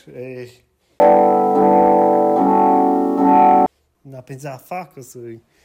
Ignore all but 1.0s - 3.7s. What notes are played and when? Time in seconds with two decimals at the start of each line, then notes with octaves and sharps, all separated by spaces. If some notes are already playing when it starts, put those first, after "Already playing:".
Already playing: D3 G3 B3 E4
1.55 D3 G3 B3 E4
2.36 G3 C#4 F#4 A4
3.17 G3 C#4 F#4 A4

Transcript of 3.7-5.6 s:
na pensare a fare cosa in